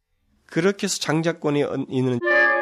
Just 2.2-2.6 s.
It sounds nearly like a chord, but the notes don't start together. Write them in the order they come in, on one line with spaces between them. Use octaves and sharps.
F4 D5 C#4 G#4